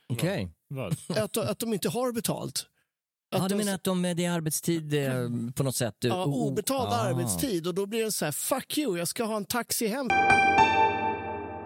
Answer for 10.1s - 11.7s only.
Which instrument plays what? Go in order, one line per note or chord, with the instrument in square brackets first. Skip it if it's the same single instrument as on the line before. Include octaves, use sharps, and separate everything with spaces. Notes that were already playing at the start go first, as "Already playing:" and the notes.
Already playing: [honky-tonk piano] F2 G5
G5
A5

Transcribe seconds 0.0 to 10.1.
Okej. Vad? Att, att de inte har betalt. Ja, du menar att de, det är arbetstid eh, på något sätt? Ja, o- obetald Ah. arbetstid och då blir det så här, fuck you, jag ska ha en taxi hem